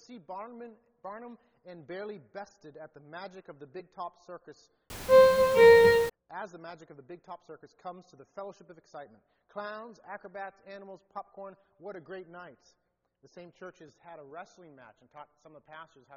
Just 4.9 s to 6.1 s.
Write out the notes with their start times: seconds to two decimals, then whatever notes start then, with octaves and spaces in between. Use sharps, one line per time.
5.10 C5
5.56 A#4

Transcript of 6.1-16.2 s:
as the magic of the Big Top Circus comes to the fellowship of excitement. Clowns, acrobats, animals, popcorn, what a great night. The same church has had a wrestling match and taught some of the pastors how